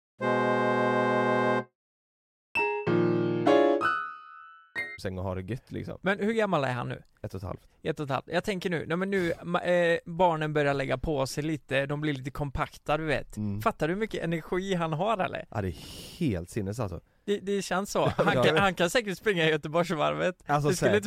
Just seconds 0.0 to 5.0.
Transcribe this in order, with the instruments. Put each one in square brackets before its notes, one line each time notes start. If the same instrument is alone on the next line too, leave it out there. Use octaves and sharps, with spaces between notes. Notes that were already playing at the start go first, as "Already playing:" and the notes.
[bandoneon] B2 G#3 C5
[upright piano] G#4 A#5 E7
A#2 D#3 F3
D4 E4 F4 G#4 C#5 D5
D#6 E6 F#6
A#6 C7